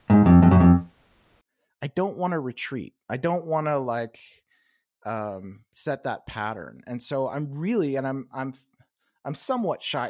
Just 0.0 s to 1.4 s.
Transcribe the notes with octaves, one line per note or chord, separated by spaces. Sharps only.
G#2
F2
F2
F#2
F2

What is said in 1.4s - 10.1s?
i don't want to retreat. I don't want to like um set that pattern. And so i'm really and i'm i'm i'm somewhat shy.